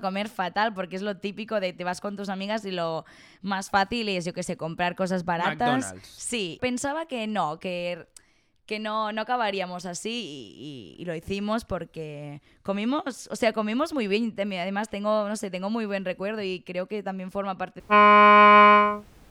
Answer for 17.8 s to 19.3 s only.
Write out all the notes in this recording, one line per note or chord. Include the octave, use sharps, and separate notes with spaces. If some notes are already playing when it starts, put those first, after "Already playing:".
G#3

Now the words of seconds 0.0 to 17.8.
comer fatal porque es lo típico de te vas con tus amigas y lo más fácil es, yo que sé, comprar cosas baratas. McDonald's. Sí, pensaba que no, que que no, no acabaríamos así y, lo hicimos porque comimos, o sea, comimos muy bien. Además tengo, no sé, tengo muy buen recuerdo y creo que también forma parte